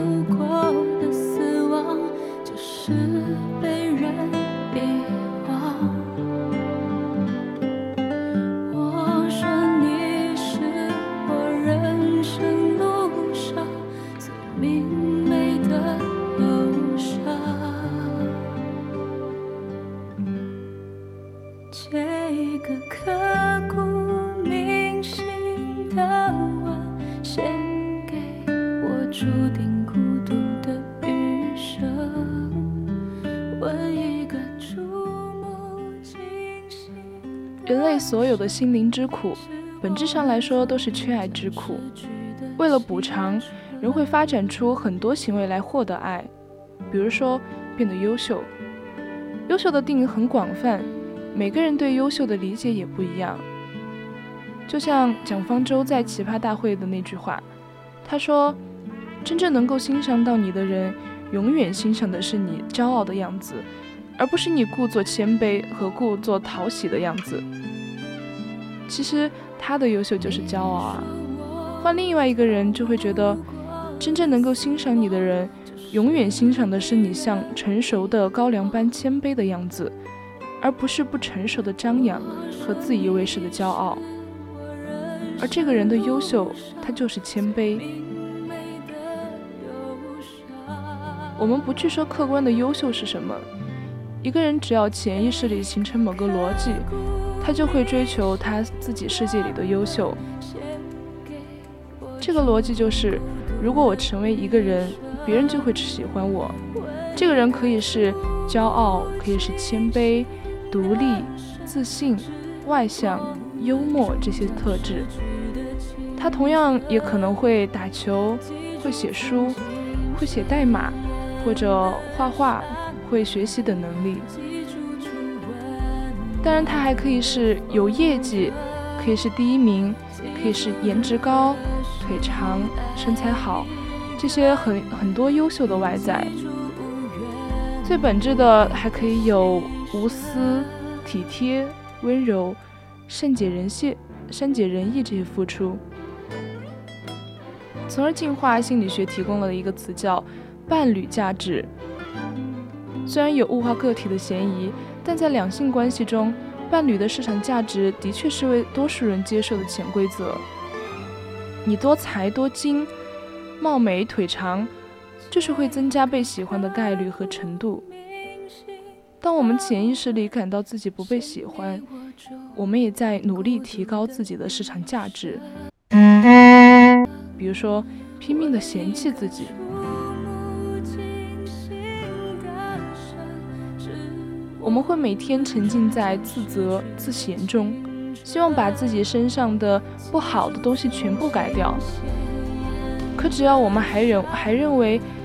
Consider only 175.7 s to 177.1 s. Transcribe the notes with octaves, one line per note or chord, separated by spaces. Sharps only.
G#3
B3